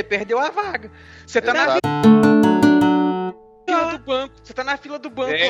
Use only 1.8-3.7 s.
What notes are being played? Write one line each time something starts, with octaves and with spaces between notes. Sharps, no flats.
D3
A3
D4
F#3
D4
F#3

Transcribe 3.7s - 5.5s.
fila do banco, você tá na fila do banco Velho.